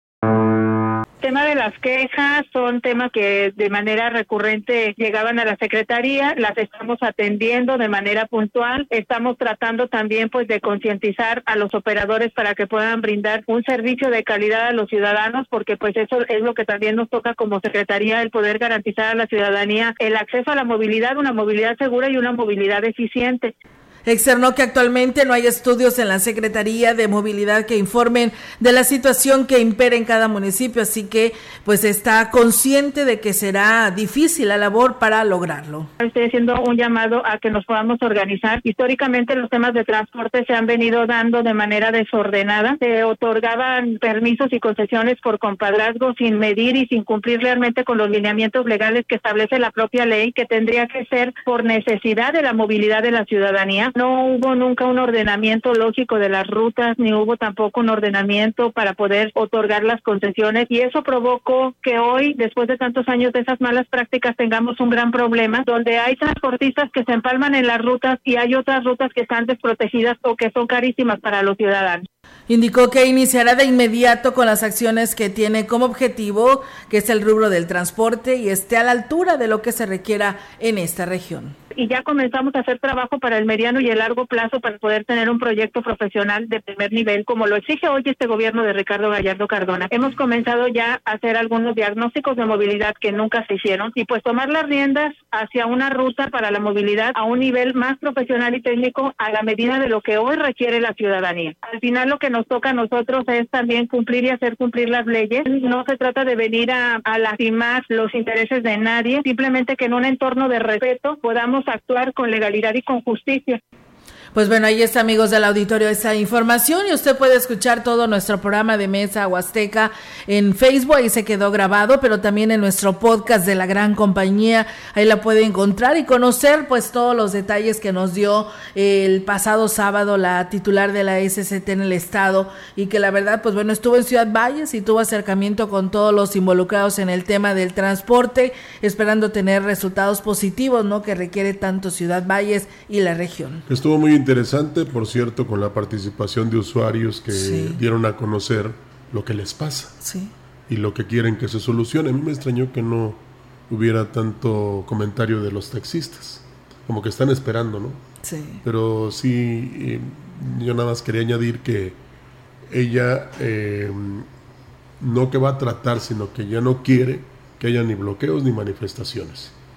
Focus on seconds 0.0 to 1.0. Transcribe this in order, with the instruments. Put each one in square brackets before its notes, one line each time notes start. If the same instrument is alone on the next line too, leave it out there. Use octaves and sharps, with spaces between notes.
[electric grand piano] A2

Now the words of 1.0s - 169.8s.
tema de las quejas son temas que de manera recurrente llegaban a la Secretaría, las estamos atendiendo de manera puntual, estamos tratando también pues de concientizar a los operadores para que puedan brindar un servicio de calidad a los ciudadanos, porque pues eso es lo que también nos toca como Secretaría, el poder garantizar a la ciudadanía el acceso a la movilidad, una movilidad segura y una movilidad eficiente. Externó que actualmente no hay estudios en la Secretaría de Movilidad que informen de la situación que impera en cada municipio, así que pues está consciente de que será difícil la labor para lograrlo. Estoy haciendo un llamado a que nos podamos organizar. Históricamente los temas de transporte se han venido dando de manera desordenada. Se otorgaban permisos y concesiones por compadrazgo sin medir y sin cumplir realmente con los lineamientos legales que establece la propia ley, que tendría que ser por necesidad de la movilidad de la ciudadanía no hubo nunca un ordenamiento lógico de las rutas, ni hubo tampoco un ordenamiento para poder otorgar las concesiones y eso provocó que hoy, después de tantos años de esas malas prácticas, tengamos un gran problema donde hay transportistas que se empalman en las rutas y hay otras rutas que están desprotegidas o que son carísimas para los ciudadanos. Indicó que iniciará de inmediato con las acciones que tiene como objetivo, que es el rubro del transporte y esté a la altura de lo que se requiera en esta región y ya comenzamos a hacer trabajo para el mediano y el largo plazo para poder tener un proyecto profesional de primer nivel, como lo exige hoy este gobierno de Ricardo Gallardo Cardona. Hemos comenzado ya a hacer algunos diagnósticos de movilidad que nunca se hicieron y pues tomar las riendas hacia una ruta para la movilidad a un nivel más profesional y técnico a la medida de lo que hoy requiere la ciudadanía. Al final lo que nos toca a nosotros es también cumplir y hacer cumplir las leyes. No se trata de venir a, a lastimar los intereses de nadie, simplemente que en un entorno de respeto podamos actuar con legalidad y con justicia. Pues bueno, ahí está, amigos del auditorio, esa información y usted puede escuchar todo nuestro programa de Mesa Huasteca en Facebook, ahí se quedó grabado, pero también en nuestro podcast de la gran compañía, ahí la puede encontrar y conocer pues todos los detalles que nos dio el pasado sábado la titular de la SCT en el estado y que la verdad pues bueno, estuvo en Ciudad Valles y tuvo acercamiento con todos los involucrados en el tema del transporte, esperando tener resultados positivos, ¿no? Que requiere tanto Ciudad Valles y la región. Estuvo muy interesante, por cierto, con la participación de usuarios que dieron a conocer lo que les pasa y lo que quieren que se solucione. A mí me extrañó que no hubiera tanto comentario de los taxistas, como que están esperando, ¿no? Sí. Pero sí, eh, yo nada más quería añadir que ella eh, no que va a tratar, sino que ya no quiere que haya ni bloqueos ni manifestaciones,